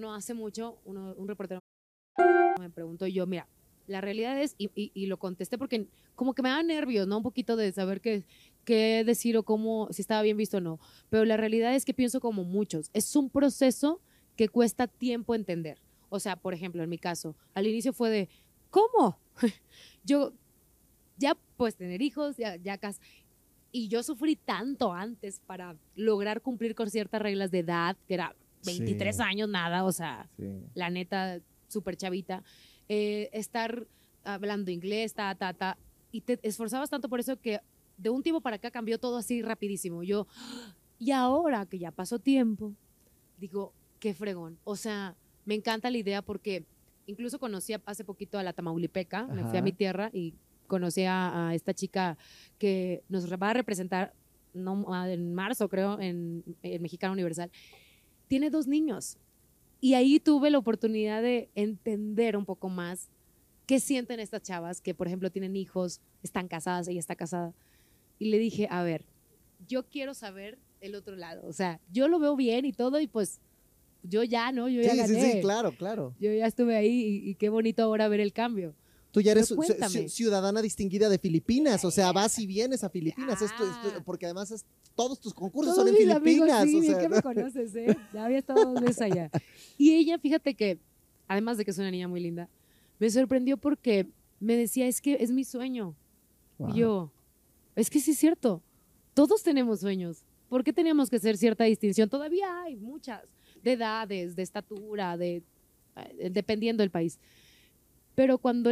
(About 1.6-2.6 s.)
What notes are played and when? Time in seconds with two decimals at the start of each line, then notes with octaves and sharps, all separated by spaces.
2.18 F4 F#4 F5 G5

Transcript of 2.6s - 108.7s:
me preguntó y yo, mira, la realidad es, y, y- y lo contesté porque como que me da nervios, ¿no? Un poquito de saber qué, qué decir o cómo, si estaba bien visto o no. Pero la realidad es que pienso como muchos, es un proceso que cuesta tiempo entender. O sea, por ejemplo, en mi caso, al inicio fue de, ¿cómo? yo ya pues tener hijos, ya, ya cas- Y yo sufrí tanto antes para lograr cumplir con ciertas reglas de edad, que era 23 Sí. años, nada, o sea, Sí. la neta, súper chavita. Eh, estar hablando inglés, ta, ta, ta. Y te esforzabas tanto por eso que de un tiempo para acá cambió todo así rapidísimo. Yo, y ahora que ya pasó tiempo, digo, qué fregón. O sea, me encanta la idea porque incluso conocí a- hace poquito a la Tamaulipeca, me fui Ajá. a mi tierra y conocí a, a esta chica que nos va a representar no, en marzo, creo, en, en Mexicano Universal. Tiene dos niños. Y ahí tuve la oportunidad de entender un poco más qué sienten estas chavas que, por ejemplo, tienen hijos, están casadas, ella está casada. Y le dije, a ver, yo quiero saber el otro lado. O sea, yo lo veo bien y todo, y pues yo ya, ¿no? Yo ya Sí, sí, gané. sí, claro, claro. Yo ya estuve ahí y, y qué bonito ahora ver el cambio. Tú ya eres ciudadana distinguida de Filipinas, o sea, vas y vienes a Filipinas, esto- esto- porque además es- todos tus concursos Todos son en mis amigos, Filipinas, sí, o sea, que me conoces, ¿eh? Ya había estado dos veces allá. Y ella, fíjate que, además de que es una niña muy linda, me sorprendió porque me decía, es que es mi sueño. Wow. Y yo, es que sí es cierto, todos tenemos sueños. ¿Por qué teníamos que hacer cierta distinción? Todavía hay muchas, de edades, de estatura, de eh, dependiendo del país. Pero cuando